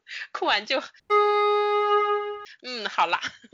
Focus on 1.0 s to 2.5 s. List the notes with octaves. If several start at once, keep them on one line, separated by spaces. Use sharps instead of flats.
G#4